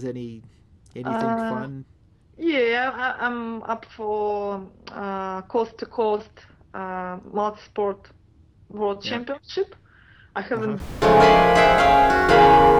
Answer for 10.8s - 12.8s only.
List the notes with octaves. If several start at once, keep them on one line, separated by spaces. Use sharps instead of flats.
C#3 F3 G#3 A3
A#4 D5 G#5 A5 B5 C6
G#4 C5 E5 F#5 G5
C#4 F5
F#4
E2 C#3 A#3 F5 B5